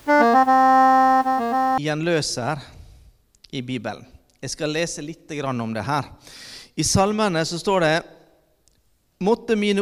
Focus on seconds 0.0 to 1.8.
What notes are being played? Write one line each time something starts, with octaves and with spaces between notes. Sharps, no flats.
D4
A#3
C4
C4
C4
A#3
C4